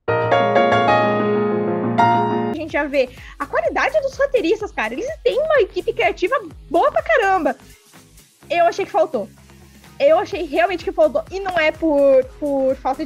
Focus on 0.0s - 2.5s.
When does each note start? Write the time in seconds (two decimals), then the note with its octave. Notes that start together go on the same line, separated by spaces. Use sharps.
0.08 A#1 A#4 D#5
0.23 A#1
0.31 C#5 F5
0.40 G#3
0.55 A#2 C#5 F5
0.71 A#1 C#5 F5
0.88 A#1 D#5 G#5
1.03 G#3
1.20 G#3
1.35 A#2
1.51 F3
1.67 F3
1.83 A#2
1.98 A#1 F5 A#5
2.14 G#3
2.31 A#2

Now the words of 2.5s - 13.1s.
gente já ver a qualidade dos roteiristas, cara, eles têm uma equipe criativa boa pra caramba. Eu achei que faltou. Eu achei realmente que faltou. E não é por, por falta